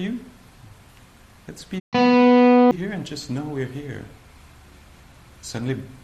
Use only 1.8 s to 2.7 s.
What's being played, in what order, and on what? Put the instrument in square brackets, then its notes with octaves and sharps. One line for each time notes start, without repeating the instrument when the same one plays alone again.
[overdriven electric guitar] B3